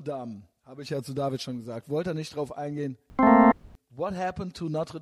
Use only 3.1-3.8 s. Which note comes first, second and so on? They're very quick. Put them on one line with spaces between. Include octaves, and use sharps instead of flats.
C4 A3 A#3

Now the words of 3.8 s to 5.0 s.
What happened to Notre